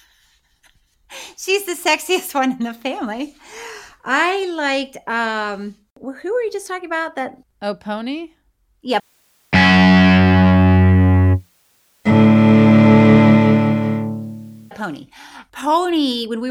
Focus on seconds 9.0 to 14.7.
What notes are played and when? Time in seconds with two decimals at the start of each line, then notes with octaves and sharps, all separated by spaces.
9.54 F#2 C#4
12.06 A2 D3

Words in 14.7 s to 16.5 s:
Pony. Pony, when we